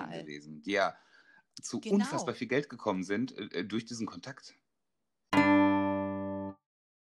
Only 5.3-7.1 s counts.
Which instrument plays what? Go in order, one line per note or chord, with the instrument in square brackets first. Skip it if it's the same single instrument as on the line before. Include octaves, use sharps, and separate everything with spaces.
[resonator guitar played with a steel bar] G2 D4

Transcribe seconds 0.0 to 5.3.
Familien gewesen, die ja zu Genau. unfassbar viel Geld gekommen sind äh, durch diesen Kontakt.